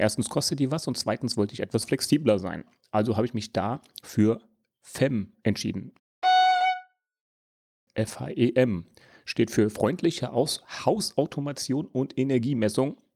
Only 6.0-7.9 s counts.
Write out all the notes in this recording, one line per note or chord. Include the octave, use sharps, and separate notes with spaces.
F#5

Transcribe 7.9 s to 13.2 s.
F-H-E-M. Steht für freundliche Aus Hausautomation und Energiemessung,